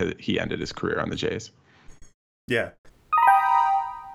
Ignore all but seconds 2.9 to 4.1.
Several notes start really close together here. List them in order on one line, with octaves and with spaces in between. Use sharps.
D#6 A#5 B5 G5